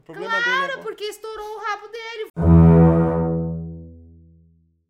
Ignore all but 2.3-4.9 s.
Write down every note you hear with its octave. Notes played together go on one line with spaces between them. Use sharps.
E2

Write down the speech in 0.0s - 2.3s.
O problema dele Claro, é... porque estourou o rabo dele.